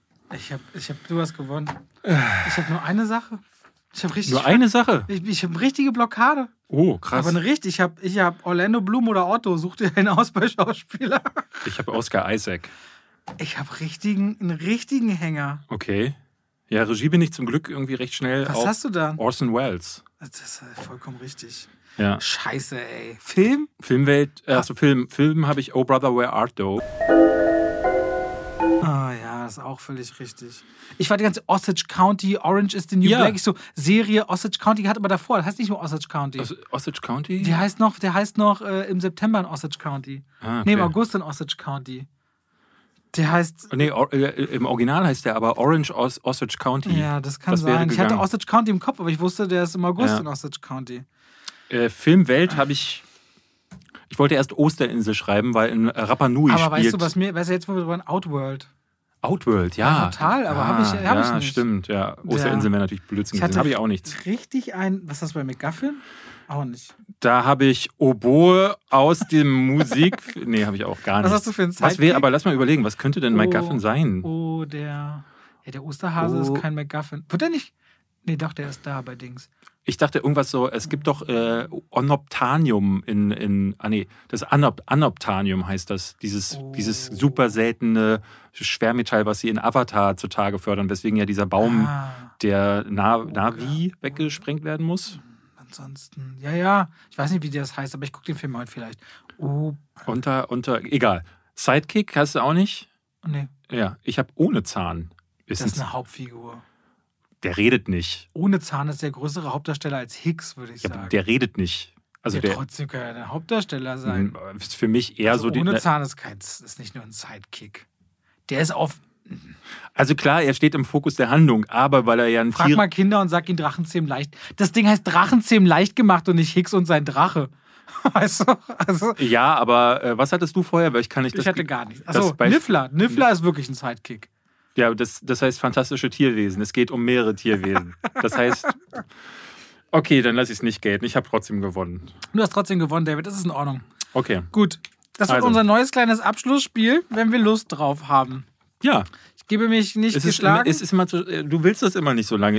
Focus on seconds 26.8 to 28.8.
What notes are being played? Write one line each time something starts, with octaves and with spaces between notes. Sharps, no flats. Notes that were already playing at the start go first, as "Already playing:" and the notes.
Already playing: D#5
E5
C#4 E4 A4 C5 D#5
D#5
E5
F#4 C5 F#5
E4 C5 A5